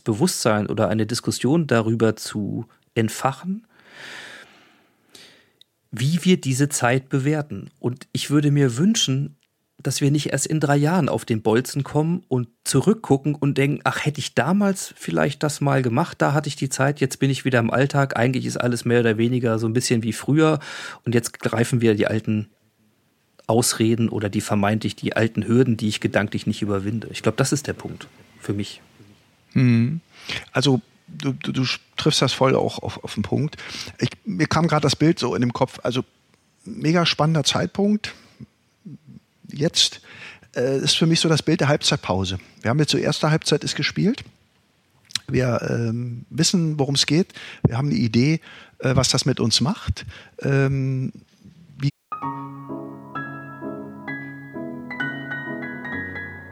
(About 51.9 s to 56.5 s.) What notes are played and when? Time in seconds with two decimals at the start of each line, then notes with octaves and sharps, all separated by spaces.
52.12 D#6
52.22 C#3 A#5 C#6
52.69 G#3 C#4 E4
53.15 C#3 E6 G#6
53.61 G#3 C#4 E4
54.07 C#3 G#6 B6
54.54 G#3 B3 E4
54.91 B6
55.00 C#3 F#6 A#6
55.31 F#6 A#6
55.46 G#3 B3 E4
55.62 G#6 B6
55.85 A#6
55.92 F#2 G#6 B6
56.15 G#6 B6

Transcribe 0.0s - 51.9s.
Bewusstsein oder eine Diskussion darüber zu entfachen, wie wir diese Zeit bewerten. Und ich würde mir wünschen, dass wir nicht erst in drei Jahren auf den Bolzen kommen und zurückgucken und denken, ach, hätte ich damals vielleicht das mal gemacht, da hatte ich die Zeit, jetzt bin ich wieder im Alltag, eigentlich ist alles mehr oder weniger so ein bisschen wie früher und jetzt greifen wir die alten Ausreden oder die vermeintlich die alten Hürden, die ich gedanklich nicht überwinde. Ich glaube, das ist der Punkt für mich. Hm. Also du, du, du, triffst das voll auch auf, auf den Punkt. Ich, mir kam gerade das Bild so in dem Kopf, also mega spannender Zeitpunkt. Jetzt äh, ist für mich so das Bild der Halbzeitpause. Wir haben jetzt so erste Halbzeit ist gespielt. Wir ähm, wissen, worum es geht. Wir haben eine Idee, äh, was das mit uns macht. Ähm, wie